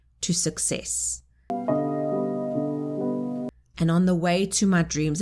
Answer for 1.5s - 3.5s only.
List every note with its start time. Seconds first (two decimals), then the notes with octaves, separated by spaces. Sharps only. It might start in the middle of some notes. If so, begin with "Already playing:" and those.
Already playing: G3 B3 F5
1.68 D3 D#5
2.12 G3 B3
2.55 D3
2.97 G3 B3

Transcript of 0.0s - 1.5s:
to success